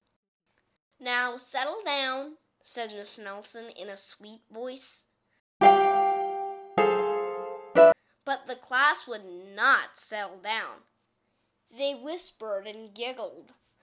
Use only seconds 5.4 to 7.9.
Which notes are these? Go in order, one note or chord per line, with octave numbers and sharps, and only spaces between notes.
G4 F5 G5
G#4 A4 C5 F5
D4 B4 E5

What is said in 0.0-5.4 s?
Now settle down, said Miss Nelson in a sweet voice.